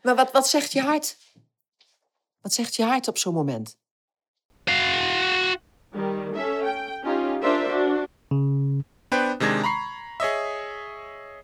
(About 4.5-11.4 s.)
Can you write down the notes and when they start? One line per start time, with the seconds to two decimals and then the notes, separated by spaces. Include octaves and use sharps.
4.68 F#4 F5
5.93 D#3 G3
6.34 C#4 A4 E5
6.64 G5
7.03 C#4 D#4 F4 G4
7.41 D4 F4 A#4 C5 D5 E5
7.70 D4 F#4
8.31 C#3
9.12 B3 D4 B4 C5 G5
9.40 C3 D#3 G#3 D4 G#6 A#6
9.64 A#5 B5 C#6 C7
10.20 G#4 C#5 D#5 E5